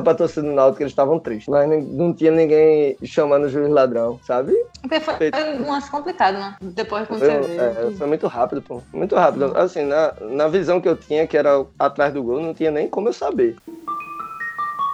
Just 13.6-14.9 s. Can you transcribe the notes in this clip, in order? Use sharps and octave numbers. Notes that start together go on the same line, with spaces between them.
E4
D6
D#7
E6
A#6
D6
C#6